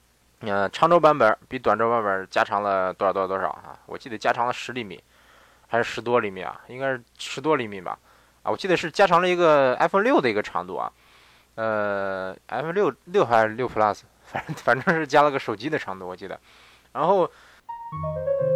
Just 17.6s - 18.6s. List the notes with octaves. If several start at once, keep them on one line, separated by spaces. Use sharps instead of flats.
A#5
F2 D#3 C#6
D#5
C5
C#5
C3 D#3 C5